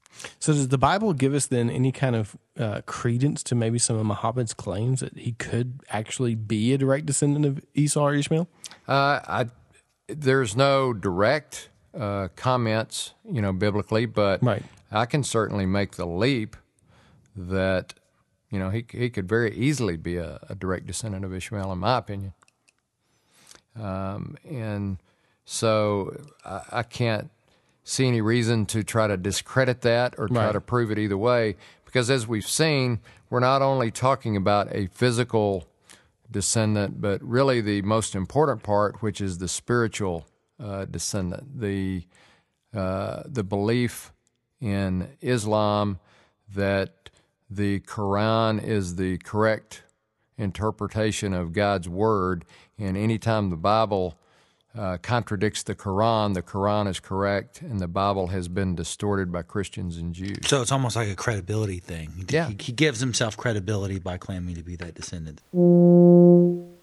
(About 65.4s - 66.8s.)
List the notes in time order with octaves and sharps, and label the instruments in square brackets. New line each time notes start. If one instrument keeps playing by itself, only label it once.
[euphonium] F3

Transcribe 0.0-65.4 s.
So, does the Bible give us then any kind of uh, credence to maybe some of Muhammad's claims that he could actually be a direct descendant of Esau or Ishmael? Uh, I, there's no direct uh, comments, you know, biblically, but right. I can certainly make the leap that, you know, he he could very easily be a, a direct descendant of Ishmael, in my opinion. Um, and so I, I, can't see any reason to try to discredit that or try right. to prove it either way, because as we've seen, we're not only talking about a physical descendant, but really the most important part, which is the spiritual uh, descendant. The uh, the belief in Islam that the Quran is the correct interpretation of God's word, and anytime the Bible uh, contradicts the Quran, the Quran is correct, and the Bible has been distorted by Christians and Jews. So it's almost like a credibility thing. He, Yeah. he, he gives himself credibility by claiming to be that descendant.